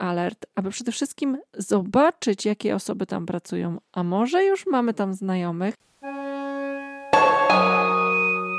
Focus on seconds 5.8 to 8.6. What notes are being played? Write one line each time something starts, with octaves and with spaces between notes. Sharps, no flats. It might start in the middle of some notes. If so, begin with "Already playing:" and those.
C#4 G#5
C5 C#5 A5
F#3 A#4 G#5 D#6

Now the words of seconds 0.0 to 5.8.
alert, aby przede wszystkim zobaczyć, jakie osoby tam pracują, a może już mamy tam znajomych